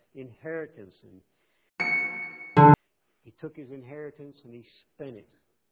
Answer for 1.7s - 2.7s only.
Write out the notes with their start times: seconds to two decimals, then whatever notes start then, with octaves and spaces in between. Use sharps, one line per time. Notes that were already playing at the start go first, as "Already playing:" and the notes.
1.80 C#7
2.57 D3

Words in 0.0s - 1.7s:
inheritance. And